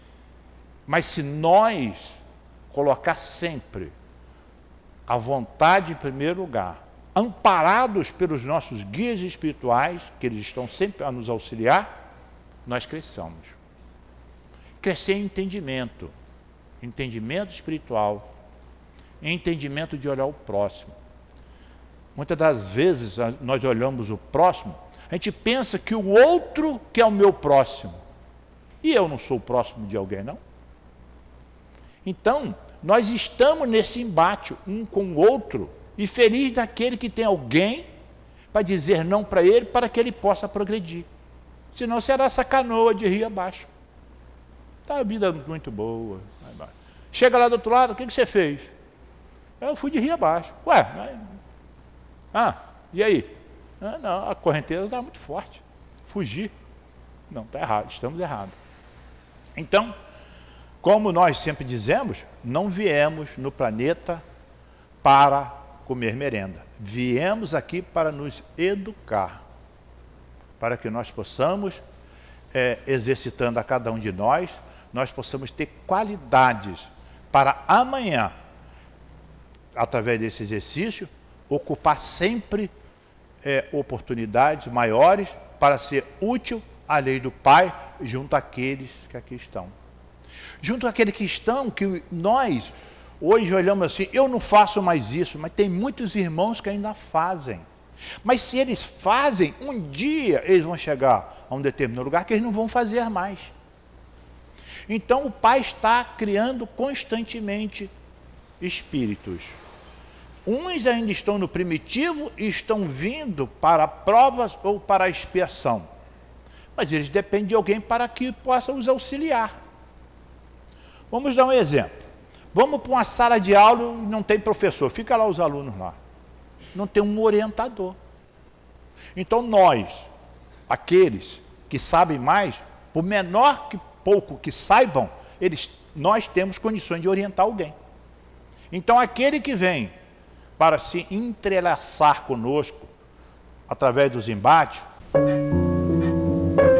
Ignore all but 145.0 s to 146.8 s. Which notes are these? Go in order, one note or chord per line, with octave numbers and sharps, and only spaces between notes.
D3 C#5
F2
E3
F#2
C#5
C4 C5